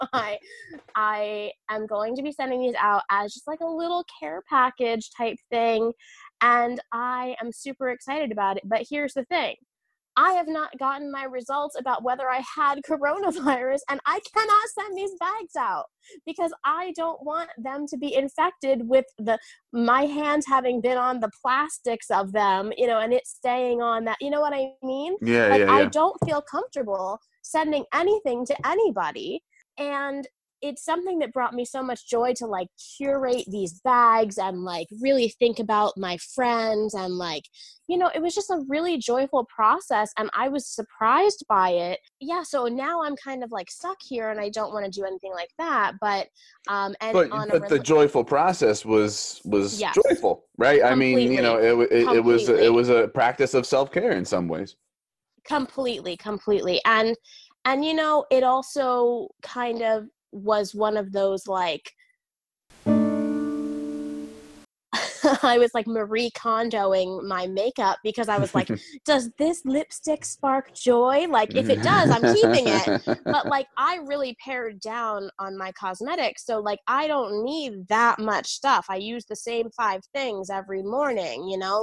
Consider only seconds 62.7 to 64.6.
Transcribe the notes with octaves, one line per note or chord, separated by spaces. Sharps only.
A3 D4 D#4 D5